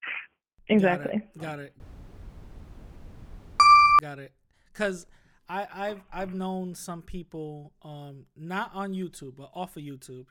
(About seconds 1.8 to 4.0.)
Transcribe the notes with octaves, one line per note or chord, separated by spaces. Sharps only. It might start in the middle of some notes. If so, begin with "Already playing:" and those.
D6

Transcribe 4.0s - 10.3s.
Got it. Because I, I've I've known some people, um, not on YouTube, but off of YouTube.